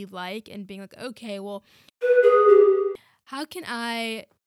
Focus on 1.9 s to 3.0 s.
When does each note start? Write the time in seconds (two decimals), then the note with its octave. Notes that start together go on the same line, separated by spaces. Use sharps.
2.02 B4
2.23 G#4
2.48 G4